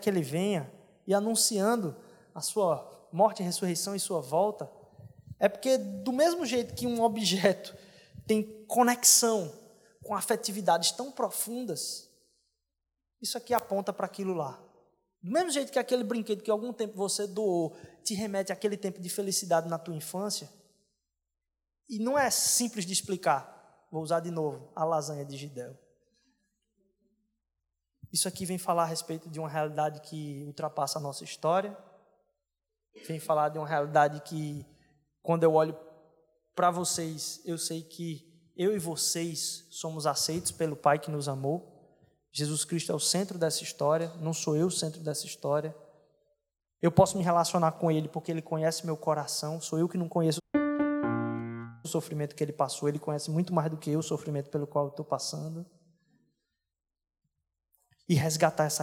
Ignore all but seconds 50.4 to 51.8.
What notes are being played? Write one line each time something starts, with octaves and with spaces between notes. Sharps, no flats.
D4
D4
A#2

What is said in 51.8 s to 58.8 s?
o sofrimento que Ele passou. Ele conhece muito mais do que eu o sofrimento pelo qual eu estou passando. E resgatar essa